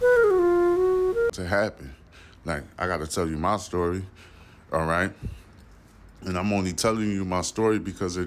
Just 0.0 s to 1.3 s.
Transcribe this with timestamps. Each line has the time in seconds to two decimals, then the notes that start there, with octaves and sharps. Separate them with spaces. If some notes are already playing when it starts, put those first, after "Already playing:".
0.01 B4
0.16 A#4
0.24 G#4
0.30 F#4
0.39 F4
0.76 F#4
1.14 A#4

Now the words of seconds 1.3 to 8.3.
to happen. Like, I got to tell you my story, all right? And I'm only telling you my story because of